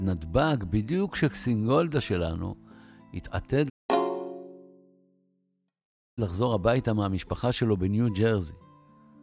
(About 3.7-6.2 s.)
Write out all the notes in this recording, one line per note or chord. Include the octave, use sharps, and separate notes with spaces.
C#3 F#3 F4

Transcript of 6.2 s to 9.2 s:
לחזור הביתה מהמשפחה שלו בניו ג'רזי.